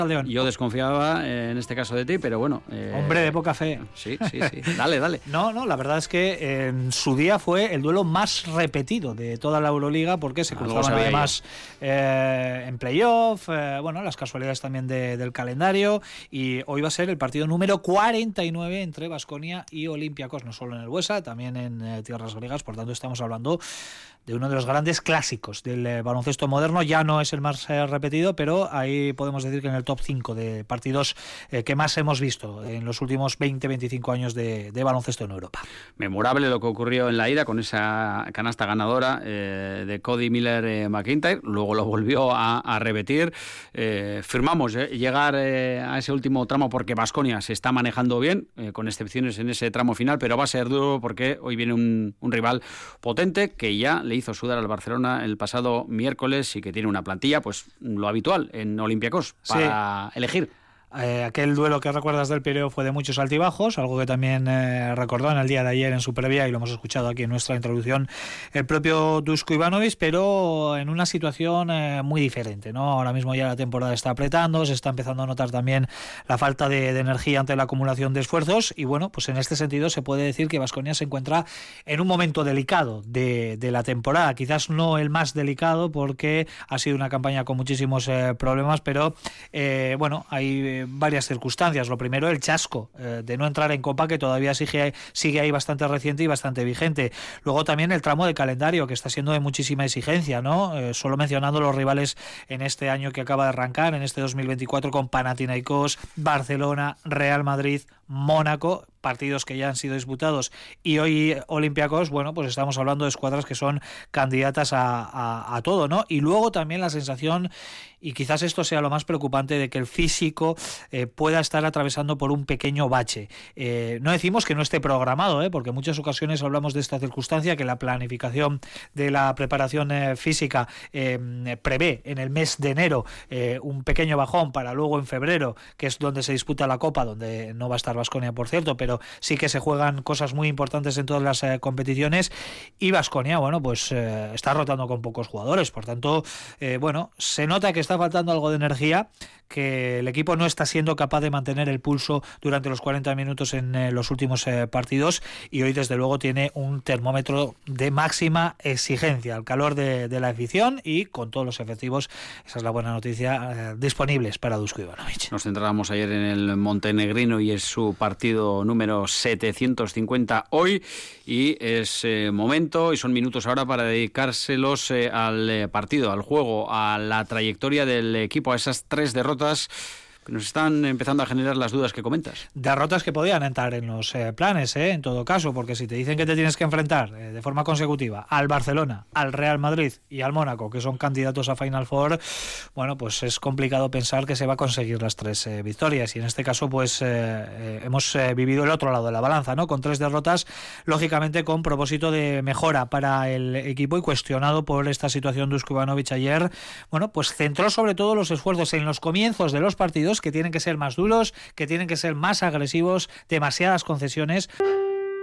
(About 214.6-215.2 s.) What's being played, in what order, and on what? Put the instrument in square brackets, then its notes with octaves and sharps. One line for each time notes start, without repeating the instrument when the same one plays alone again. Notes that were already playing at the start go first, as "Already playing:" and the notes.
Already playing: [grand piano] G4